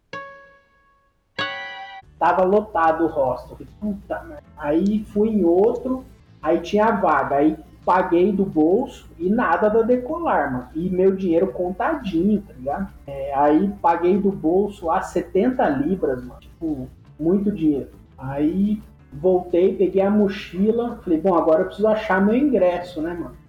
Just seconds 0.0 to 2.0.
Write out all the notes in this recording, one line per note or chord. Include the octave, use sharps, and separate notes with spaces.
C#5
C#5 F#5 G5 B5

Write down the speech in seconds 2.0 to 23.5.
tava lotado o hostel. Puta. Aí fui em outro, aí tinha a vaga, aí paguei do bolso e nada da decolar, mano. E meu dinheiro contadinho, tá ligado? É, aí paguei do bolso lá 70 libras, mano. Tipo, muito dinheiro. Aí voltei, peguei a mochila, falei, bom, agora eu preciso achar meu ingresso, né, mano?